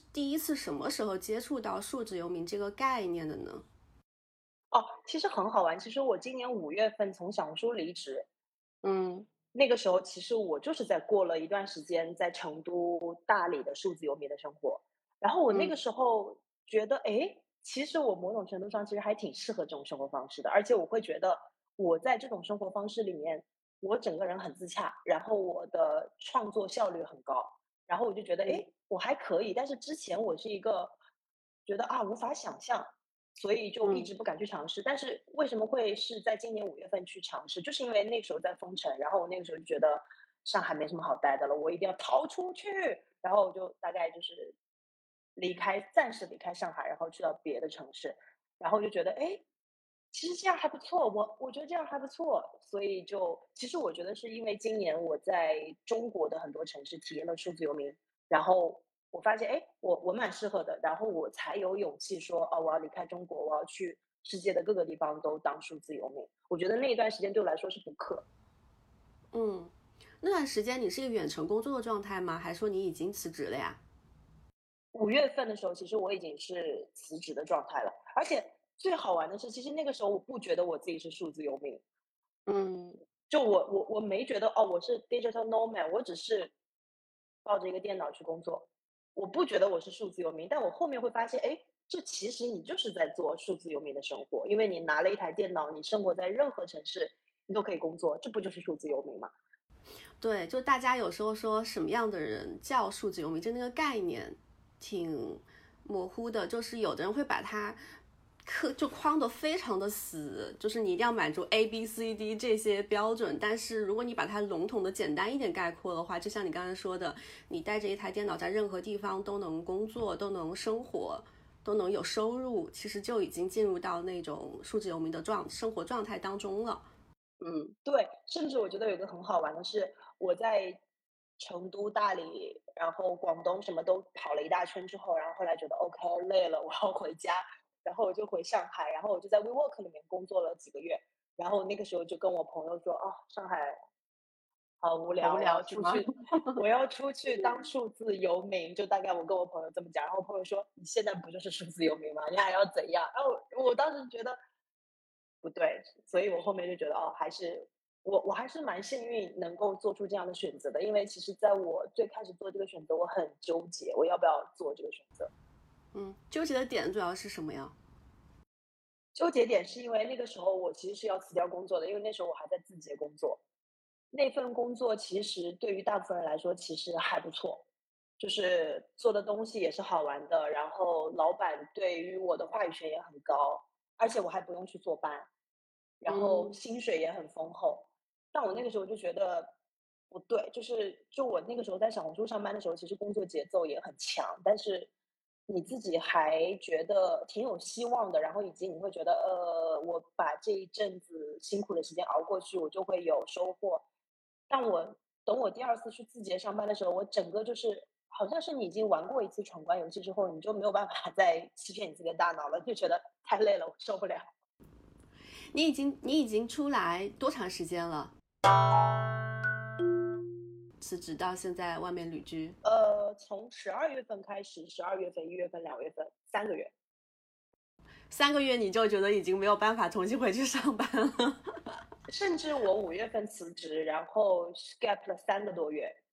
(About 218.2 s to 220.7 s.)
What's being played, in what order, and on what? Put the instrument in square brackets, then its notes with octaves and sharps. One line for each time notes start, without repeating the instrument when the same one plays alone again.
[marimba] B2 [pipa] G3 A3 D5
[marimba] G#5 A#5
F#6
F4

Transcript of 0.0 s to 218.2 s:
第一次什么时候接触到数字游民这个概念的呢？哦，其实很好玩。其实我今年五月份从小红书离职，嗯，那个时候其实我就是在过了一段时间在成都、大理的数字游民的生活。然后我那个时候觉得，哎，其实我某种程度上其实还挺适合这种生活方式的，而且我会觉得我在这种生活方式里面。我整个人很自洽，然后我的创作效率很高，然后我就觉得，哎，我还可以。但是之前我是一个觉得啊无法想象，所以就一直不敢去尝试。但是为什么会是在今年五月份去尝试？就是因为那时候在封城，然后我那个时候就觉得上海没什么好待的了，我一定要逃出去。然后我就大概就是离开，暂时离开上海，然后去到别的城市，然后就觉得，哎。其实这样还不错，我我觉得这样还不错，所以就其实我觉得是因为今年我在中国的很多城市体验了数字游民，然后我发现哎，我我蛮适合的，然后我才有勇气说哦，我要离开中国，我要去世界的各个地方都当数字游民。我觉得那一段时间对我来说是补课。嗯，那段时间你是一个远程工作的状态吗？还是说你已经辞职了呀？五月份的时候，其实我已经是辞职的状态了，而且。最好玩的是，其实那个时候我不觉得我自己是数字游民，嗯，就我我我没觉得哦，我是 digital nomad，我只是 抱着一个电脑去工作，我不觉得我是数字游民。但我后面会发现，哎，这其实你就是在做数字游民的生活，因为你拿了一台电脑，你生活在任何城市，你都可以工作，这不就是数字游民吗？对，就大家有时候说什么样的人叫数字游民，就那个概念挺模糊的。就是有的人会把它 刻就框的非常的死，就是你一定要满足 A B C D 这些标准。但是如果你把它笼统的简单一点概括的话，就像你刚才说的，你带着一台电脑在任何地方都能工作，都能生活，都能有收入，其实就已经进入到那种数字游民的状生活状态当中了。嗯，对，甚至我觉得有个很好玩的是，我在 成都、大理，然后广东什么都跑了一大圈之后，然后后来觉得 OK 累了，我要回家，然后我就回上海，然后我就在 WeWork 里面工作了几个月，然后那个时候就跟我朋友说，哦，上海好无聊，无聊出去，我要出去 当数字游民，就大概我跟我朋友这么讲，然后我朋友说，你现在不就是数字游民吗？你还要怎样？然后我当时觉得。不对，所以我后面就觉得哦，还是我我还是蛮幸运能够做出这样的选择的，因为其实在我最开始做这个选择，我很纠结，我要不要做这个选择？嗯，纠结的点主要是什么呀？纠结点是因为那个时候我其实是要辞掉工作的，因为那时候我还在字节工作，那份工作其实对于大部分人来说其实还不错，就是做的东西也是好玩的，然后老板对于我的话语权也很高。而且我还不用去坐班，然后薪水也很丰厚。但我那个时候就觉得不对，就是就我那个时候在小红书上班的时候，其实工作节奏也很强，但是你自己还觉得挺有希望的。然后以及你会觉得，呃，我把这一阵子辛苦的时间熬过去，我就会有收获。但我等我第二次去字节上班的时候，我整个就是。好像是你已经玩过一次闯关游戏之后，你就没有办法 再欺骗你自己的大脑了，就觉得太累了，我受不了。你已经你已经出来多长时间了？